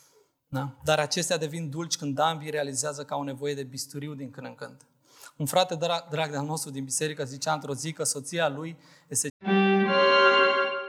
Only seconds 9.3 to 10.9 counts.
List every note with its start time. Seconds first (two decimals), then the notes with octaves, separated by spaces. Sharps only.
9.41 G3 G4
9.85 G4 C#5 C6 F6